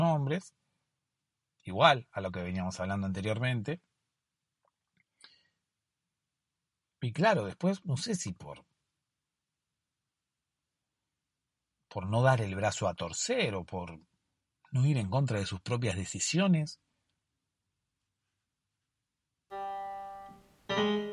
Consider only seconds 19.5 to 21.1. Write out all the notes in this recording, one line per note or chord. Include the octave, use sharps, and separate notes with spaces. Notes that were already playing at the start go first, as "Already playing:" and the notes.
Already playing: G3
G3
G#3